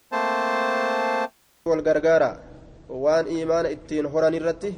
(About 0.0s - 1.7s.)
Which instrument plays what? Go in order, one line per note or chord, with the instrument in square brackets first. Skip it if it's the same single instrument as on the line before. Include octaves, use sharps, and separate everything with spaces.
[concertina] A3 A#3 C4 C5 A5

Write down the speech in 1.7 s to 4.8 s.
wal gargaara waan iimaana ittiin horan irratti